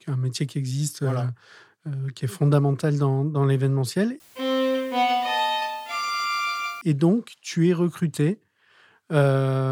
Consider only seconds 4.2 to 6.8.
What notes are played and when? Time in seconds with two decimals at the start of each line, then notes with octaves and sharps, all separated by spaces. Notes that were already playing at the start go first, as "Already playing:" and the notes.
4.37 C4
4.92 B3 F#5
5.22 D#5 A5
5.87 F5 D6